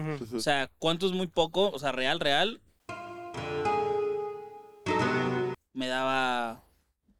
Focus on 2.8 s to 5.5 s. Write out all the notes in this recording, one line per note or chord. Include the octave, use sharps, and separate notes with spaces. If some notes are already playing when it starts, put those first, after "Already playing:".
F4
F2 D3
G#4
F#3 D#4 A4
C3 F#3 B3